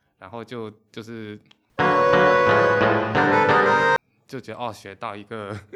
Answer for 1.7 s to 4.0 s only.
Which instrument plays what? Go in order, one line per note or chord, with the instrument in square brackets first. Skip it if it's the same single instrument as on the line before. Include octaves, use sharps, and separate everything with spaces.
[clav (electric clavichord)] D3 F#3 A#3 [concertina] B4 C#5
[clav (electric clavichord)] D3 F#3 A#3
A2 F3 G#3
A2 F3 G#3
[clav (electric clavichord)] D3 G3 B3 D4 [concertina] A#4 C5
[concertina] A4 B4
[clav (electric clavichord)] D3 G3 B3 D4 [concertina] G#4 A#4
[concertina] A#4 C5